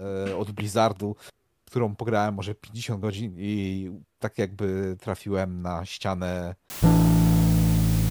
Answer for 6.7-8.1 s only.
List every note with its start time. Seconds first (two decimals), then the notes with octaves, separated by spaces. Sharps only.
6.82 A1 E3 D4